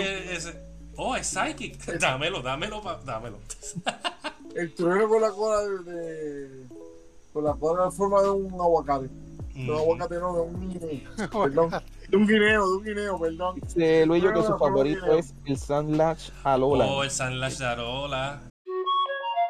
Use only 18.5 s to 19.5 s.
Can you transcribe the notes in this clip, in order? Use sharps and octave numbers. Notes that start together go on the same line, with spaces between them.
F#4
C#6
C#5
A#5
F5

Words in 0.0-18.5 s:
que es ese? Oh, es Psychic. Dámelo, dámelo, pa- dámelo. El trueno con la cola de, de- Con la cola en forma de un aguacate. De un Mm. aguacate, no, de un. perdón. De un guineo, de un guineo, perdón. Dice Luis yo que No, su no, favorito no, no. es el Sandlash Alola. Oh, el Sandlash de Alola.